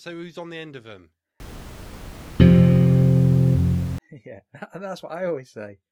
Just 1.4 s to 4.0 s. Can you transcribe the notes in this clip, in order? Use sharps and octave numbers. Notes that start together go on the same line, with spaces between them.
F2 C3 F3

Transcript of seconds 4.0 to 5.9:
yeah, and that's what I always say.